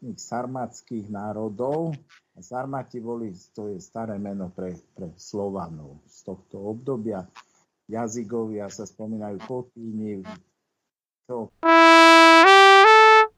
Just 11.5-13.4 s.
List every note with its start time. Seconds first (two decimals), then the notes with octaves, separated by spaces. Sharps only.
11.65 E4
12.44 G4
12.84 A4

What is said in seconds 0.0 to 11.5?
sarmatských národov. A Sarmati boli, to je staré meno pre, pre Slovanov z tohto obdobia. Jazygovia sa spomínajú Potíni, to